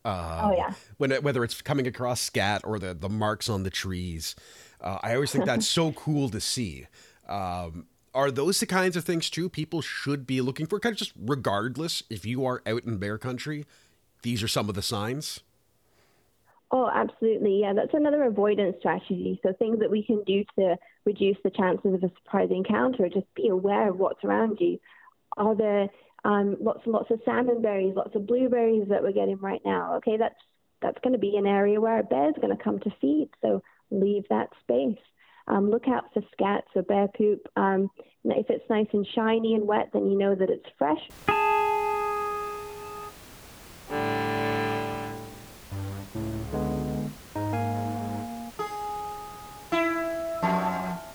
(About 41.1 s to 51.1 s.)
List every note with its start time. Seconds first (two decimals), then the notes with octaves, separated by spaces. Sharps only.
41.29 G#4 A5
43.90 A2 D3 G3
45.71 G2
46.15 C#2 A2
46.53 D3 G#3 B3
47.36 G#2 D#4
47.53 A#3 F5 G#5
48.59 G#4
49.72 E4
50.43 F2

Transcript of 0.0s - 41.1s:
Uh, oh yeah. When it, whether it's coming across scat or the the marks on the trees, uh, I always think that's so cool to see. Um, are those the kinds of things too people should be looking for? Kind of just regardless if you are out in bear country, these are some of the signs. Oh, absolutely. Yeah, that's another avoidance strategy. So things that we can do to reduce the chances of a surprise encounter, just be aware of what's around you. Are there um, lots and lots of salmon berries, lots of blueberries that we're getting right now. Okay, that's that's going to be an area where a bear's going to come to feed. So leave that space. Um, look out for scats or bear poop. Um, if it's nice and shiny and wet, then you know that it's fresh.